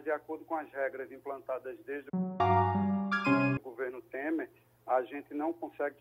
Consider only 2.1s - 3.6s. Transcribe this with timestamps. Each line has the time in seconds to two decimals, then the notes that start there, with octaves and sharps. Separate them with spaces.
2.13 F#3
2.40 G2 F#4 F5 G#5 A#5 D6
2.75 G3
3.12 D6 F6 G#6
3.24 C3 C#4 C6 D#7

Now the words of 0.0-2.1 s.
de acordo com as regras implantadas desde